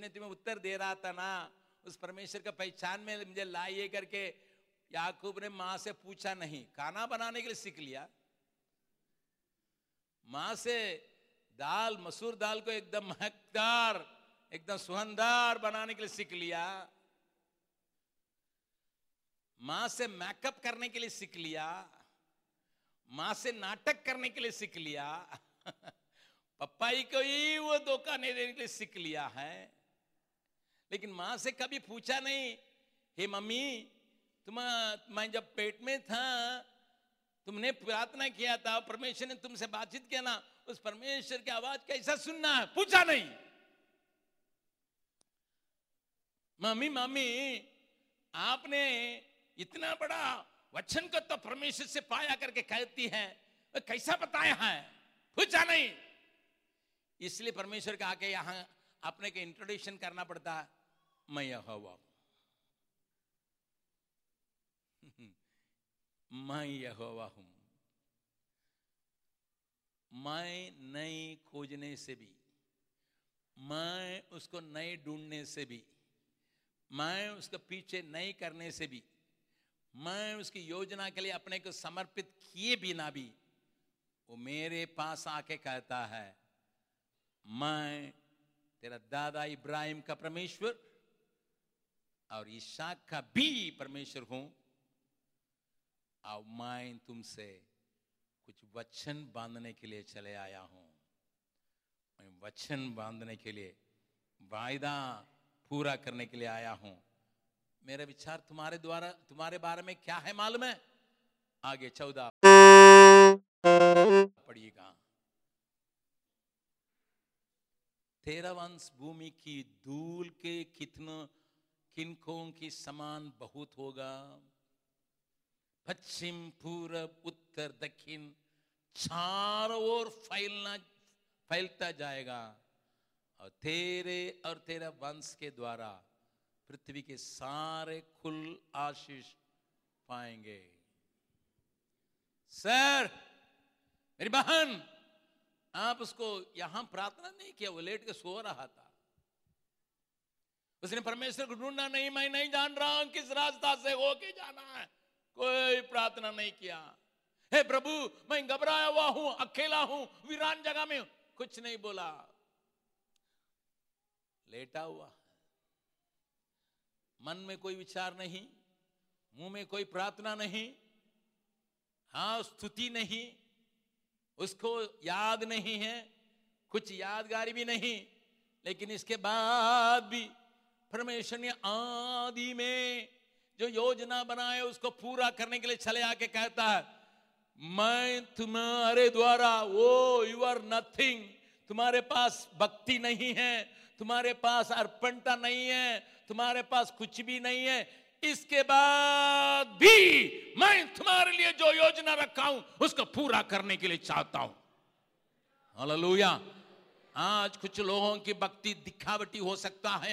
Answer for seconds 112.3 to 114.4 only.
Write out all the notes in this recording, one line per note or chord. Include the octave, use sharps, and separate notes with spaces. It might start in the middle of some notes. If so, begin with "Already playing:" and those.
G3
F3
F3
F3
A3
G3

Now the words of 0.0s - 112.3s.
ने तुम्हें उत्तर दे रहा था ना, उस परमेश्वर का पहचान में मुझे लाइए करके याकूब ने माँ से पूछा नहीं, खाना बनाने के लिए सीख लिया। माँ से दाल, मसूर दाल को एकदम महकदार एकदम सुहनदार बनाने के लिए सीख लिया। माँ से मेकअप करने के लिए सीख लिया। माँ से नाटक करने के लिए सीख लिया। पप्पाई को ही वो धोखा नहीं देने के लिए सीख लिया है। लेकिन माँ से कभी पूछा नहीं, हे मम्मी तुम मैं जब पेट में था, तुमने प्रार्थना किया था, परमेश्वर ने तुमसे बातचीत किया ना, उस परमेश्वर की आवाज़ कैसा सुनना है, पूछा नहीं। मम्मी मम्मी, आपने इतना बड़ा वचन को तो परमेश्वर से पाया करके कहती है कैसा बताया है? पूछा नहीं। इसलिए परमेश्वर का आके यहाँ अपने के इंट्रोडक्शन करना पड़ता मैं यह हवा मैं यह हवा हूँ। मैं नई खोजने से भी, मैं उसको नए ढूँढने से भी, मैं उसके पीछे नहीं करने से भी, मैं उसकी योजना के लिए अपने को समर्पित किए बिना भी, वो मेरे पास आके कहता है मैं, तेरा दादा इब्राहिम का परमेश्वर और ईशाक का भी परमेश्वर हूँ। और मैं तुमसे कुछ वचन बांधने के लिए चले आया हूँ। मैं वचन बांधने के लिए, वायदा पूरा करने के लिए आया हूँ। मेरा विचार तुम्हारे द्वारा, तुम्हारे बारे में क्या है मालूम है? आगे चौदह